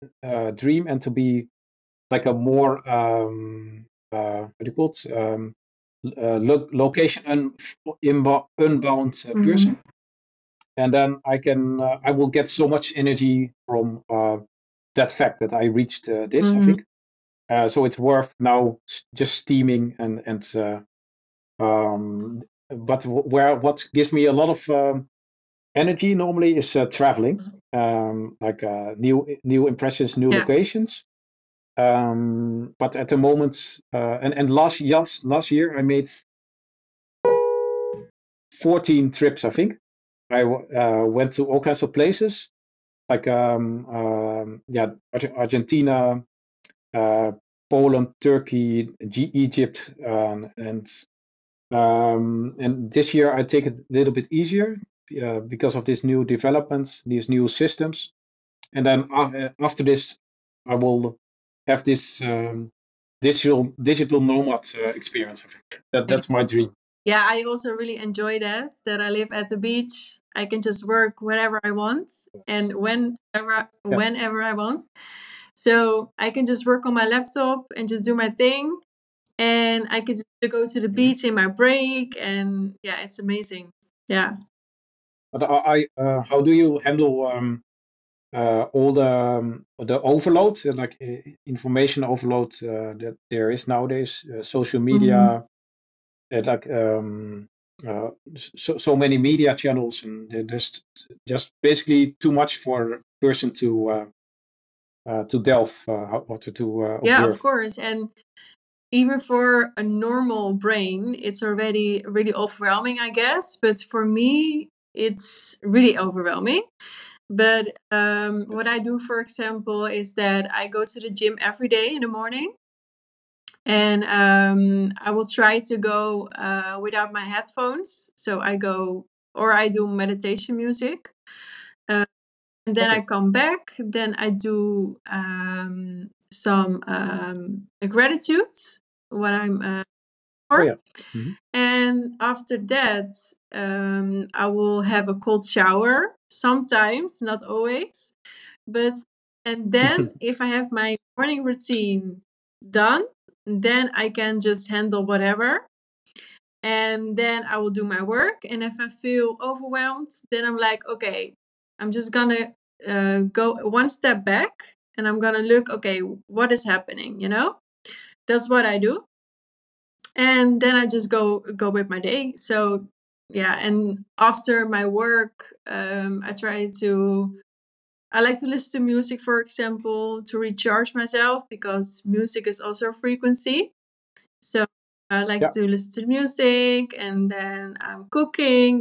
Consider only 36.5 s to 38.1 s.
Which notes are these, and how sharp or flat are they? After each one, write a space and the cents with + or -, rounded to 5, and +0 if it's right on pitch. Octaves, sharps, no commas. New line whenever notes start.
G#4 +0 B4 -30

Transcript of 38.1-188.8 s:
14 trips. I think I uh, went to all kinds of places, like um, um, yeah, Ar- Argentina, uh, Poland, Turkey, G- Egypt, um, and um, and this year I take it a little bit easier uh, because of these new developments, these new systems. And then uh, after this, I will have this um, digital digital nomad uh, experience. I think. That that's my dream. Yeah, I also really enjoy that. That I live at the beach. I can just work whenever I want and whenever Yeah. whenever I want. So I can just work on my laptop and just do my thing. And I can just go to the Mhm. beach in my break. And yeah, it's amazing. Yeah. But I, uh, how do you handle um, all the um, the overload, uh, like uh, information overload uh, that there is nowadays, uh, social media, Mhm. uh, like um, uh, so so many media channels, and there's just basically too much for a person to uh, uh, to delve uh, or to uh, Yeah, of course. And even for a normal brain, it's already really overwhelming, I guess. But for me, it's really overwhelming. But um, what I do, for example, is that I go to the gym every day in the morning. And um, I will try to go uh, without my headphones. So I go, or I do meditation music. Uh, and then I come back. Then I do um, some um, gratitude, what I'm uh, Oh for. yeah. Mhm. And after that, um, I will have a cold shower sometimes, not always. But and then if I have my morning routine done, then I can just handle whatever. And then I will do my work. And if I feel overwhelmed, then I'm like, okay, I'm just gonna uh, go one step back and I'm gonna look, okay, what is happening, you know? That's what I do and then I just go go with my day. So yeah, and after my work, um, I try to. I like to listen to music, for example, to recharge myself because music is also a frequency. So I like Yeah. to listen to music, and then I'm cooking.